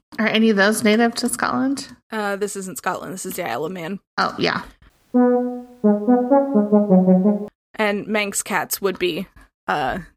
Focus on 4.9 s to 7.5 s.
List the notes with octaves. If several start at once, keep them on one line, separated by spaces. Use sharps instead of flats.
B3
G#3
B3
C#4
G#3
G#3
F#3
F#3
G#3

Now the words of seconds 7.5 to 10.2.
and Manx cats would be uh,